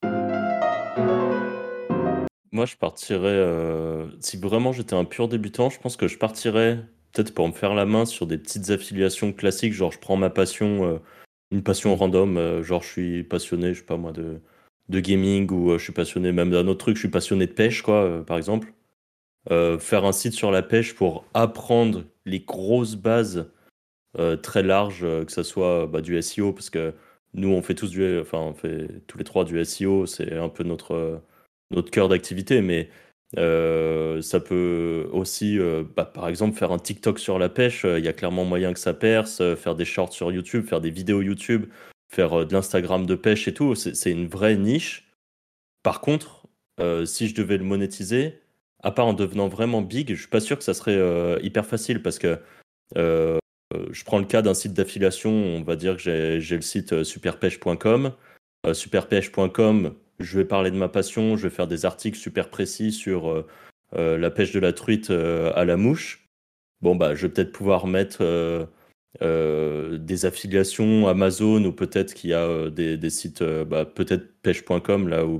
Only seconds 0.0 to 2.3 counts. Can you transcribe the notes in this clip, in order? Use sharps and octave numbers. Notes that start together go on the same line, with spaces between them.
G#2 F3 G#3 C4 F5
E5
F5
E5
D#5
E5
B2 G#3 B3 E5
C#5
C5
B4
F2 C3 D#3 F#3 C5
D#5